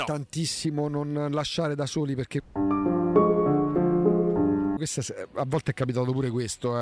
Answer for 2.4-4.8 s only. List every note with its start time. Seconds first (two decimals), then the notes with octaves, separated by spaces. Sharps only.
2.56 G2
2.71 D6
2.86 F3
3.16 G#3 C#6
3.46 D3
3.76 F3
4.05 G#3
4.36 G2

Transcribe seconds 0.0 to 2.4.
importantissimo Però... non lasciare da soli perché